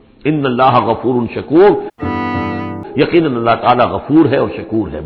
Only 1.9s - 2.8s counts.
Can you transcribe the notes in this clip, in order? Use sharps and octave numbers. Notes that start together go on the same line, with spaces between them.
G2 E3 G3 B3 D4 A4
G2 E3 G3 D4 A4